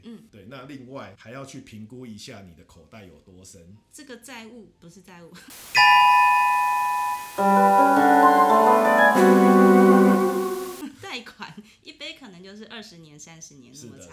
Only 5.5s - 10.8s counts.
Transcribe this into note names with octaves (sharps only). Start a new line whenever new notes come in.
G#5 B5 A6 B6 D#7
G3
B4
C#4
D3
C6
C6
A3
B3
D5
G#5
G3 B3 C4 F#4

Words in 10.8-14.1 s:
贷款一杯可能就是二十年、三十年那是的。